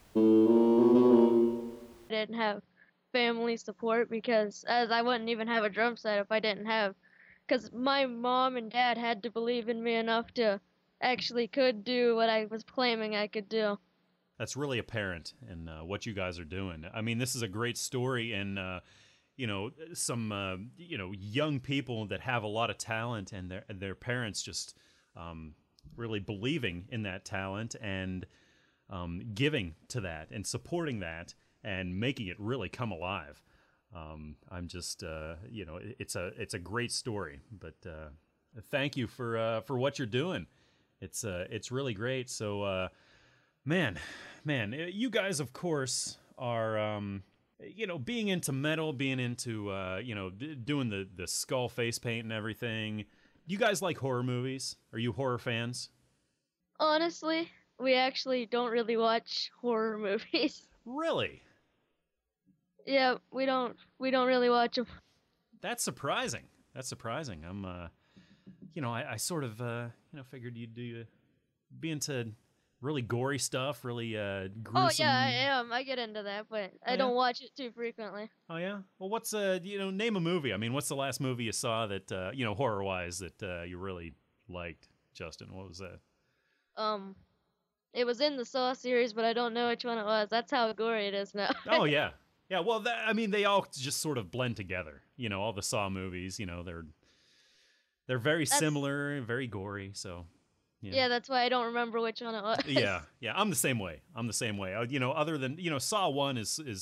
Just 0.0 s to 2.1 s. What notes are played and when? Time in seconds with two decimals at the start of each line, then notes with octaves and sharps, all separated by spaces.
0.16 A2
0.46 A#2
0.78 B2
0.94 B2
1.10 A#2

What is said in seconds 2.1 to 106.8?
didn't have family support because as I wouldn't even have a drum set if I didn't have because my mom and dad had to believe in me enough to actually could do what I was claiming I could do. that's really apparent in uh, what you guys are doing. I mean, this is a great story, and uh, you know, some uh, you know young people that have a lot of talent, and their their parents just um, really believing in that talent and um, giving to that and supporting that and making it really come alive. Um, I'm just, uh, you know, it- it's a it's a great story. But uh, thank you for uh, for what you're doing. It's uh, it's really great. So. Uh, Man, man, you guys, of course, are, um, you know, being into metal, being into, uh, you know, d- doing the, the skull face paint and everything. You guys like horror movies? Are you horror fans? Honestly, we actually don't really watch horror movies. Really? yeah, we don't we don't really watch them. That's surprising. That's surprising. I'm, uh, you know, I, I sort of, uh, you know, figured you'd do, be into really gory stuff, really uh, gruesome. Oh yeah, I am. I get into that, but I yeah? don't watch it too frequently. Oh yeah. Well, what's uh, you know, name a movie. I mean, what's the last movie you saw that uh, you know, horror wise, that uh, you really liked, Justin? What was that? Um, it was in the Saw series, but I don't know which one it was. That's how gory it is now. oh yeah, yeah. Well, that, I mean, they all just sort of blend together. You know, all the Saw movies. You know, they're they're very That's- similar, very gory. So yeah. yeah, that's why I don't remember which one it was. yeah, yeah. I'm the same way. I'm the same way. Uh, You know, other than you know, Saw One is is